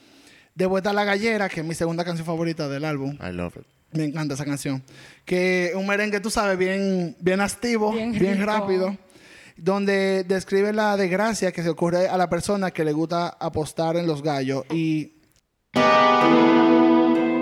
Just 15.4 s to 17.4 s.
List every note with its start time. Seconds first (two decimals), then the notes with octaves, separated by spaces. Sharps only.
15.76 G#3 B3 G4 A#4
16.21 E3 A3 C5
17.15 C5